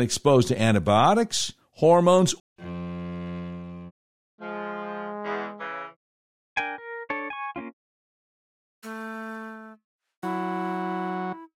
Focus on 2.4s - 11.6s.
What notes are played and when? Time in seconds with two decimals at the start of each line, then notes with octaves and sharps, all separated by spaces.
2.60 F2
4.41 F3 G#3
5.24 E2
5.59 C#3 E3
6.57 D4 A#4 G5 G#5
6.78 A#4
7.10 D4 A4 C#5
7.30 G#5 C#6
7.56 A#3 C4 C#4 F4
8.83 A3
10.23 F#3 E4